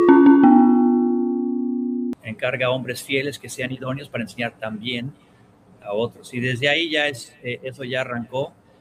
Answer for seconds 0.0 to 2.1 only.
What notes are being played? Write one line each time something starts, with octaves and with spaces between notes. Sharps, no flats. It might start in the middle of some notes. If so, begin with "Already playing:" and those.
Already playing: F4
C#4
C#4
B3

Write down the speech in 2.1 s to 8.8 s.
Encarga a hombres fieles que sean idóneos para enseñar también a otros. Y desde ahí ya es, eh, eso ya arrancó